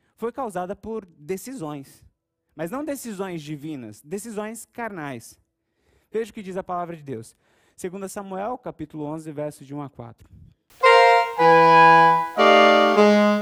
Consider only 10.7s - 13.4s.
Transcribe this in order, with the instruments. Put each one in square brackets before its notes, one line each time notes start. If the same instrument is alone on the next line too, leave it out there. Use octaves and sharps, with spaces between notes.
[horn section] A#4 C5 F5
E3 B4 G#5
A3 D#4 G4 D5 D#5 F5
G#3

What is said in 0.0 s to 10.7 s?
foi causada por decisões. Mas não decisões divinas, decisões carnais. Veja o que diz a palavra de Deus. 2 Samuel, capítulo 11, versos de 1 a 4.